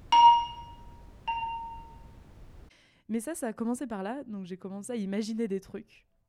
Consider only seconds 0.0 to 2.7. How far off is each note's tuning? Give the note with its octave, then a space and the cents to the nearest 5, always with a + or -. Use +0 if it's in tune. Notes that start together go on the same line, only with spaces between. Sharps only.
A#5 +20
A#5 -25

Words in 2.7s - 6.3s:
Mais ça, ça a commencé par là, donc j'ai commencé à imaginer des trucs.